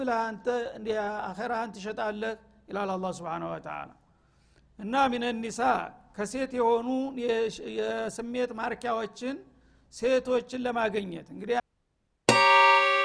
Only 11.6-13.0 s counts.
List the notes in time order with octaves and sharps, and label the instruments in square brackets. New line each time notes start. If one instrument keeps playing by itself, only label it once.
[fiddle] G4 C#5 [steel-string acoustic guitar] A#5